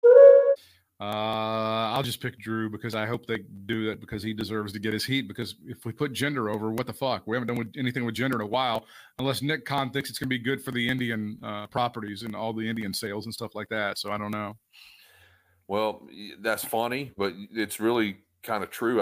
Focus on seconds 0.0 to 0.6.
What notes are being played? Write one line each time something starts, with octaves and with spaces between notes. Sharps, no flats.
A#4
B4
C#5